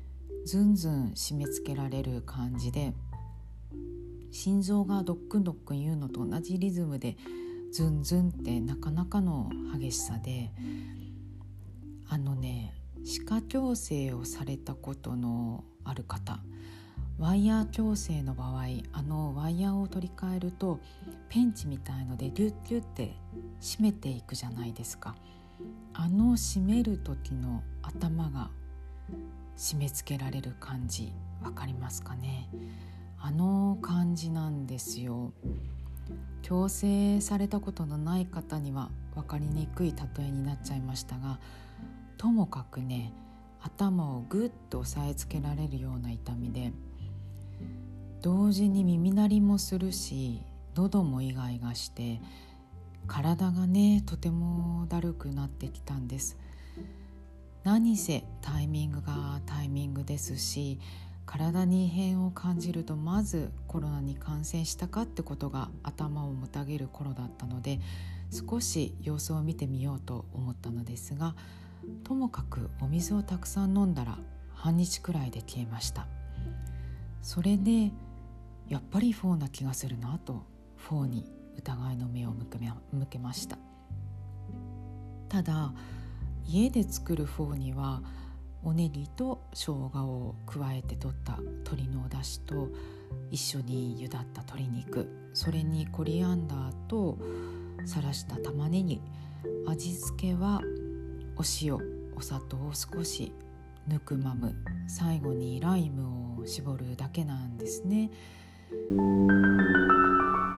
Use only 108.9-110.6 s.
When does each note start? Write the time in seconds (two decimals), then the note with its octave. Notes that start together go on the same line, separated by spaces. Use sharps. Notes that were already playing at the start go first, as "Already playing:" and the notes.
Already playing: G2
108.98 A5
109.29 G6
109.44 G6
109.59 F#2 A6
109.75 F#6
109.90 E6
110.04 E6
110.20 D6
110.34 C#6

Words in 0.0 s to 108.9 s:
ずんずん締め付けられる感じで心臓がドックンドックン言うのと同じリズムでズンズンってなかなかの激しさであのね歯科矯正をされたことのある方。ワイヤー矯正の場合あのワイヤーを取り替えるとペンチみたいのでギュッギュッて締めていくじゃないですか。あの締める時の頭が締め付けられる感じわかりますかね？あの感じなんですよ。矯正されたことのない方には分かりにくい例えになっちゃいましたがともかくね頭をグッと押さえつけられるような痛みで同時に耳鳴りもするし喉もイガイガして体がねとてもだるくなってきたんです。何せタイミングがタイミングですし体に異変を感じるとまずコロナに感染したかってことが頭をもたげる頃だったので少し様子を見てみようと思ったのですがともかくお水をたくさん飲んだら半日くらいで消えました。それでやっぱりフォーな気がするなとフォーに疑いの目を向けました。ただ家で作るフォーにはおねぎと生姜を加えて取った鶏のお出汁と一緒に茹だった鶏肉それにコリアンダーとさらした玉ねぎ味付けはお塩お砂糖を少しぬくまむ最後にライムを絞るだけなんですね。